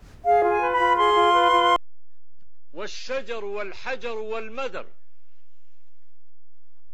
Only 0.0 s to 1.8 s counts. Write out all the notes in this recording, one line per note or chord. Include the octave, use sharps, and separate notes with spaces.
G#4 F5
F4
G#5
B4
B5
F4
G#4 C6
F4
B4
F4